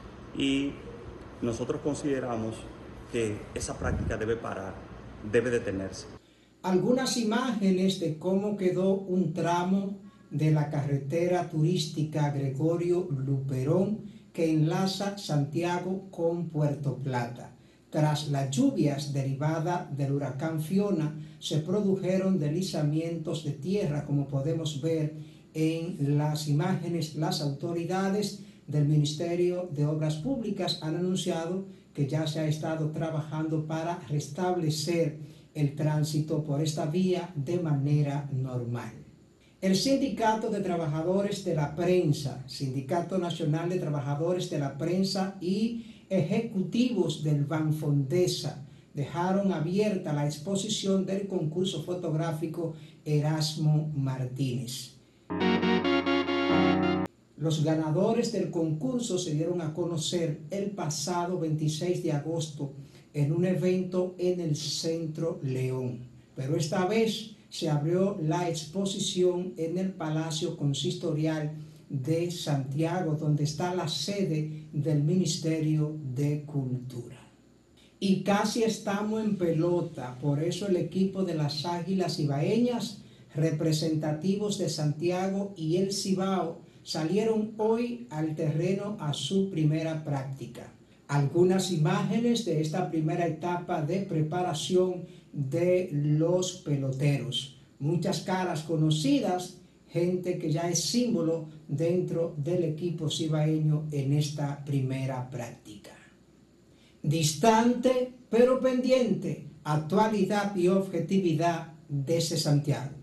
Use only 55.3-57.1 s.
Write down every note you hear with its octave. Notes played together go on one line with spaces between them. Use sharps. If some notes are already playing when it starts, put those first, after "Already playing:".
Already playing: F#2 F3 G#3 D#4
F#3 A#3
F#3 A#3
C#4 F4
C#4 F4
C#4 F4
F#2 D#3 F#3
F4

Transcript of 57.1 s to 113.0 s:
Los ganadores del concurso se dieron a conocer el pasado 26 de agosto en un evento en el Centro León, pero esta vez se abrió la exposición en el Palacio Consistorial de Santiago, donde está la sede del Ministerio de Cultura y casi estamos en pelota. Por eso el equipo de las Águilas Ibaeñas, representativos de Santiago y el Cibao, salieron hoy al terreno a su primera práctica. Algunas imágenes de esta primera etapa de preparación de los peloteros. Muchas caras conocidas, gente que ya es símbolo dentro del equipo cibaeño en esta primera práctica distante pero pendiente, actualidad y objetividad de ese Santiago.